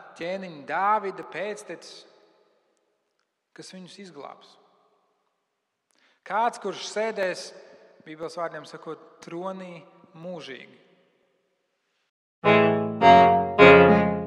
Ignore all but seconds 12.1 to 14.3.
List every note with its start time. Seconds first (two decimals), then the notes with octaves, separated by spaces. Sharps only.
12.43 A2 E3 G3 G#3
13.01 F#2 C#3 F#3 A#3
13.58 F2 C#3 F3 G#3
13.88 G#3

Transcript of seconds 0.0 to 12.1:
ķēniņa Dāvida pēctecis, kas viņus izglābs. Kāds, kurš sēdēs, Bībeles vārdiem sakot, tronī mūžīgi.